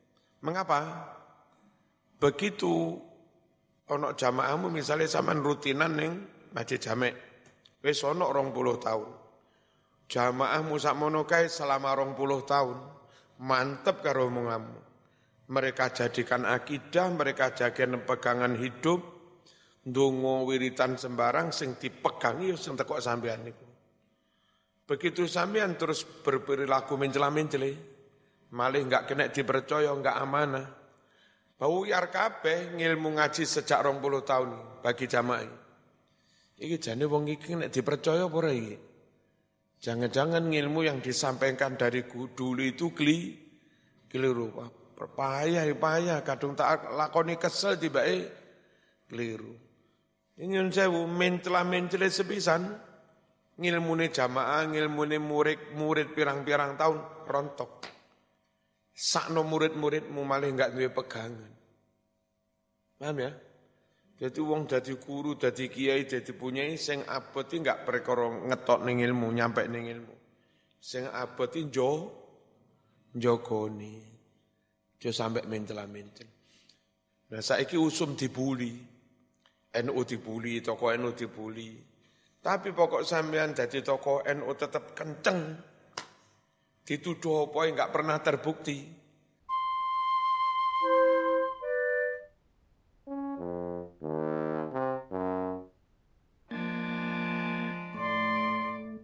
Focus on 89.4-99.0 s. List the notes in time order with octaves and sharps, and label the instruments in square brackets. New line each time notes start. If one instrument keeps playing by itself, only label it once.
[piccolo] C6
[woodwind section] E4 C5
B4 D5
[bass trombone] C#4
F2
D#2
C3
F#2
[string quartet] F3 G#3 D4 [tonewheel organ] A#3 G#6 A6
[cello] A2 D5 [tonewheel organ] A3 [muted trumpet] C6